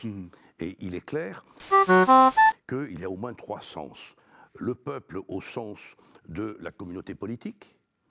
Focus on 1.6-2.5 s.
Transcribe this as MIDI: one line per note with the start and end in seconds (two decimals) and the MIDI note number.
1.72 1.83 67
1.88 2.03 54
2.08 2.28 60
2.37 2.49 81